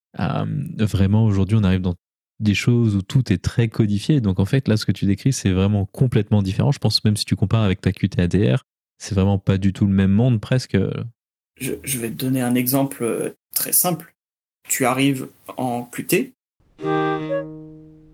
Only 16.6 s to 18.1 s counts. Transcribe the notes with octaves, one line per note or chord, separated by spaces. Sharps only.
D#3 G4
C#5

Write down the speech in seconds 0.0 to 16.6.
vraiment aujourd'hui on arrive dans des choses où tout est très codifié. Donc en fait, là, ce que tu décris, c'est vraiment complètement différent. Je pense même si tu compares avec ta QTADR, c'est vraiment pas du tout le même monde presque. Je, vais te donner un exemple euh, très simple. Tu arrives en QT,